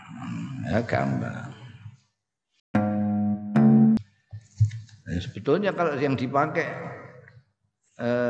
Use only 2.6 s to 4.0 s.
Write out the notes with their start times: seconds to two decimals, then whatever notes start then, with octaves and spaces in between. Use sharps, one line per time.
2.75 G#2
3.56 C#2 A3